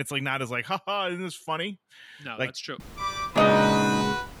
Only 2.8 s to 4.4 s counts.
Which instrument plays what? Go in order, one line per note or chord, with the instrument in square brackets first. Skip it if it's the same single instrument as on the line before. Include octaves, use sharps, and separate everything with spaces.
[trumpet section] G3 B5 D6
[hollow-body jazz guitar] A#2 C#3 G#3 [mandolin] D4 D#4 D#5 [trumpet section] F#4 B4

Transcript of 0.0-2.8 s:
It's like not as like, haha, isn't this funny? No, Like, that's true.